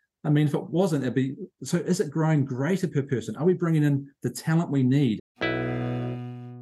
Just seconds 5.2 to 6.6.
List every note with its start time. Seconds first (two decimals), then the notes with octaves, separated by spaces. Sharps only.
5.41 B1 B2 E4 B4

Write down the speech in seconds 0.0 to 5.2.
I mean, if it wasn't, it'd be so. Is it growing greater per person? Are we bringing in the talent we need?